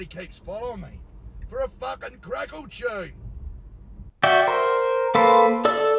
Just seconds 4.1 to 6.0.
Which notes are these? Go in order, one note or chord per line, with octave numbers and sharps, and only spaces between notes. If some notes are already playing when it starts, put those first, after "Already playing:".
F#4 D5 E5 G5
A#4 C5
A#3 A4 B4 C5
A4 D5 E6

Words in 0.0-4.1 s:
he keeps following me for a fucking crackle tune.